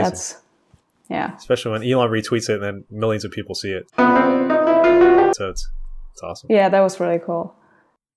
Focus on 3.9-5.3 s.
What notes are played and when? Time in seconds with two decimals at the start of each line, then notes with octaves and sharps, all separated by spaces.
3.98 B3
4.15 C4
4.50 D#4
4.67 E4
4.84 F4
5.01 F#4
5.18 G4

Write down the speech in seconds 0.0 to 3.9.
That's, yeah. Especially when Elon retweets it and then millions of people see it.